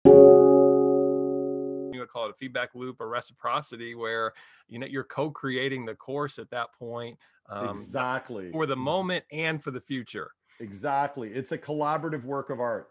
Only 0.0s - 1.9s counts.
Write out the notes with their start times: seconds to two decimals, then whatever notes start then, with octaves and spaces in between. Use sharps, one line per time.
0.05 C#4 F#4 G#4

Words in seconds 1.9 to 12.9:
even call it a feedback loop or reciprocity where, you know, you're co-creating the course at that point. Um, exactly. For the mm-hmm. moment and for the future. Exactly. It's a collaborative work of art.